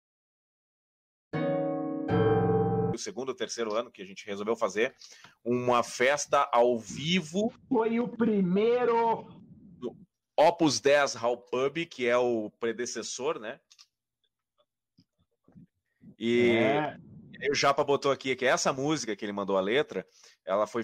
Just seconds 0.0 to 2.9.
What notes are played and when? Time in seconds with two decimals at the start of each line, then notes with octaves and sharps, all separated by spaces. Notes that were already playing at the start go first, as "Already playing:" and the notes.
1.33 D#3 B3 C#4 D#4
2.08 F1 C2 A2 G5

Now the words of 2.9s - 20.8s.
o segundo ou terceiro ano que a gente resolveu fazer uma festa ao vivo. Foi o primeiro. Do Opus 10 Hall Pub, que é o predecessor, né? E, é. e o Japa botou aqui que essa música que ele mandou a letra ela foi